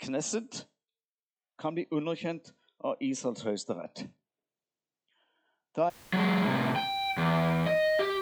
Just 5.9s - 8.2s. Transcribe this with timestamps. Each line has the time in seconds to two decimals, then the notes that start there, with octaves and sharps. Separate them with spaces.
6.13 F#3 G#3
6.45 A2 C3
6.76 G5
7.17 E2
7.66 D#5
7.99 G4